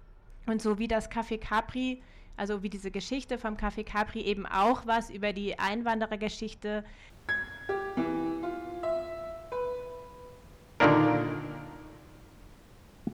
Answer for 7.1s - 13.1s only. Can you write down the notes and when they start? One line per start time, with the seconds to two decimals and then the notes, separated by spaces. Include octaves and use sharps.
7.29 G#6
7.69 G4
7.97 E3
8.43 F4
8.83 E5
9.52 B4
10.80 A#2 D3 D#3 A#3 D4 A#4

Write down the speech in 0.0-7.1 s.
Und so wie das Café Capri, also wie diese Geschichte vom Café Capri eben auch was über die Einwanderergeschichte